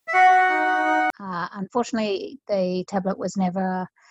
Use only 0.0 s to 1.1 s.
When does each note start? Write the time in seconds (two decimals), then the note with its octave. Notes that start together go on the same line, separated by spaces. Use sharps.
0.08 E5
0.13 F#4 F#5
0.31 F#4
0.49 D#4
0.67 D#4
0.85 D#4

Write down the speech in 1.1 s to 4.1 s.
Uh, unfortunately, the tablet was never